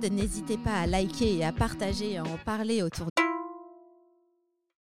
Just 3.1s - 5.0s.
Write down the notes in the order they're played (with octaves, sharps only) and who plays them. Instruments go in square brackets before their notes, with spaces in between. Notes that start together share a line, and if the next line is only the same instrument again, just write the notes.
[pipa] E4 F4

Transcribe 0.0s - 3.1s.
n'hésitez pas à liker et à partager et à en parler autour